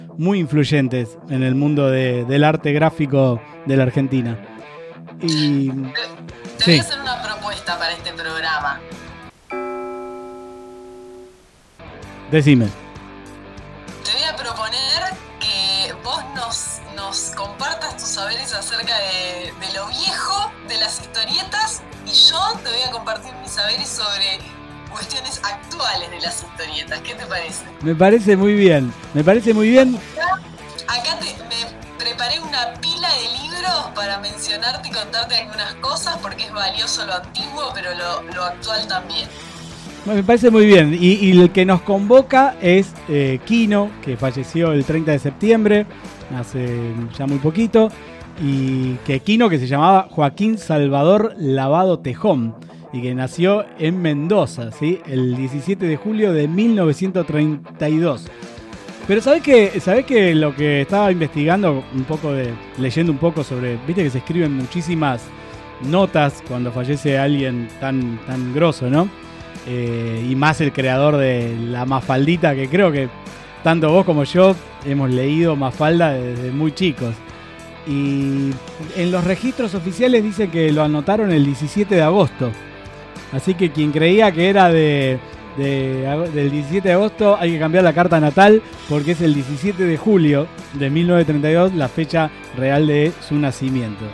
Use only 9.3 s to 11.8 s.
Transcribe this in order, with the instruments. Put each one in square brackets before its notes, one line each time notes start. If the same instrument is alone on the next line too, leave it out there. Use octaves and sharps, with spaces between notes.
[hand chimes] C4 F#4 D5 G#5 E6 D7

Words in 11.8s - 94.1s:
decime. Nos, compartas tus saberes acerca de, de lo viejo de las historietas y yo te voy a compartir mis saberes sobre cuestiones actuales de las historietas. ¿Qué te parece? Me parece muy bien, me parece muy bien. Acá te, me preparé una pila de libros para mencionarte y contarte algunas cosas porque es valioso lo antiguo, pero lo, lo actual también. Me parece muy bien. Y, y el que nos convoca es eh, Kino, que falleció el 30 de septiembre, hace ya muy poquito. Y que Kino, que se llamaba Joaquín Salvador Lavado Tejón, y que nació en Mendoza, ¿sí? el 17 de julio de 1932. Pero ¿sabés que, ¿sabés que lo que estaba investigando un poco de. leyendo un poco sobre. Viste que se escriben muchísimas notas cuando fallece alguien tan, tan grosso, ¿no? Eh, y más el creador de la Mafaldita, que creo que tanto vos como yo hemos leído Mafalda desde muy chicos. Y en los registros oficiales dice que lo anotaron el 17 de agosto. Así que quien creía que era de, del 17 de agosto hay que cambiar la carta natal porque es el 17 de julio de 1932 la fecha real de su nacimiento.